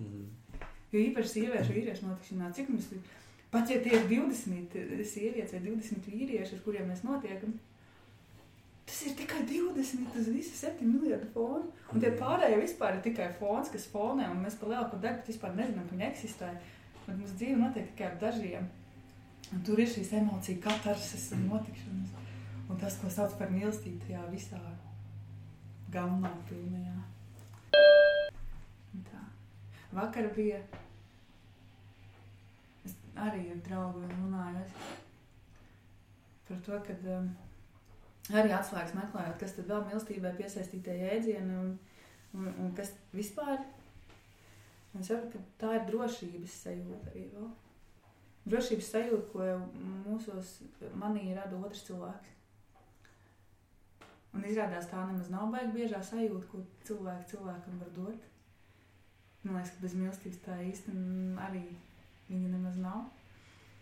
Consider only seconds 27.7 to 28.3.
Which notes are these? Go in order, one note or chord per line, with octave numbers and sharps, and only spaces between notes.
D5